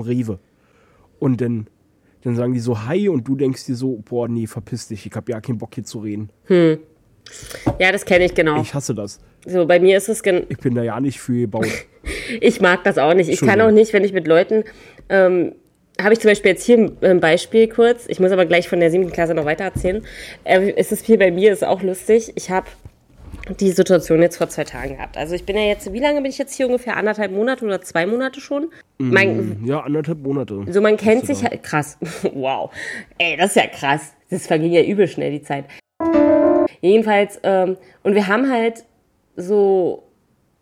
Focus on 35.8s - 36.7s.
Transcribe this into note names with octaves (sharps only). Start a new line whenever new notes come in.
E4
D4
D#4
F4